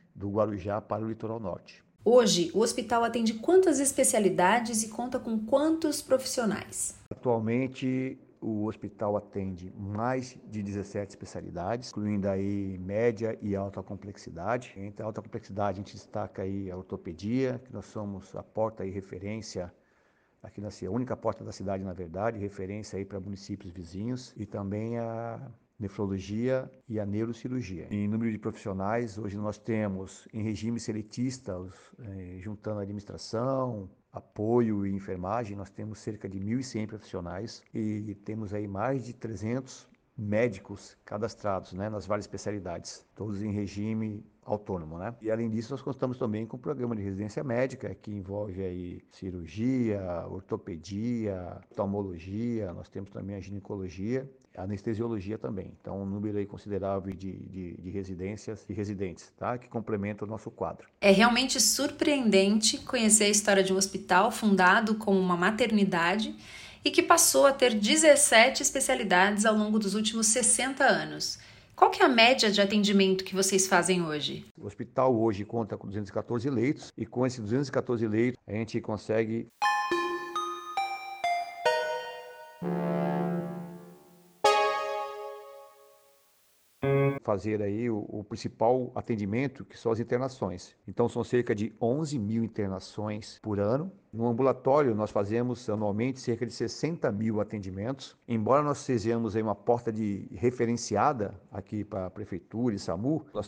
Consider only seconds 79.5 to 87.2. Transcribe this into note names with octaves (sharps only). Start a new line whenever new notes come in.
G#5 C6 A6
F4
D#6
G5
F5
B4 D#5 A#5
D2 F3
G#4 C#5 D#5
C#3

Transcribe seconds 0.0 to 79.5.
do Guarujá para o litoral norte. Hoje, o hospital atende quantas especialidades e conta com quantos profissionais? Atualmente, o hospital atende mais de 17 especialidades, incluindo aí média e alta complexidade. Entre alta complexidade, a gente destaca aí a ortopedia, que nós somos a porta e referência aqui na a única porta da cidade, na verdade, referência aí para municípios vizinhos, e também a nefrologia e a neurocirurgia. Em número de profissionais, hoje nós temos em regime seletista, eh, juntando administração, apoio e enfermagem, nós temos cerca de 1.100 profissionais e temos aí mais de 300 médicos cadastrados né, nas várias especialidades, todos em regime autônomo, né? E além disso, nós contamos também com um programa de residência médica que envolve aí cirurgia, ortopedia, oftalmologia, nós temos também a ginecologia, anestesiologia também. Então, um número aí considerável de, de, de residências e residentes, tá? Que complementa o nosso quadro. É realmente surpreendente conhecer a história de um hospital fundado como uma maternidade e que passou a ter 17 especialidades ao longo dos últimos 60 anos. Qual que é a média de atendimento que vocês fazem hoje? O hospital hoje conta com 214 leitos e com esses 214 leitos a gente consegue